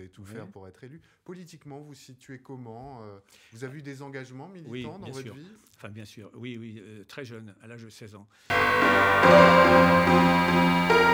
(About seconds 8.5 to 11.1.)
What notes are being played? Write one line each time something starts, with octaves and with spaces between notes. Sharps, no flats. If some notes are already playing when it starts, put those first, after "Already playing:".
Already playing: G1
G2
F2 C5
D5
C5
F2
F2
F2
A#4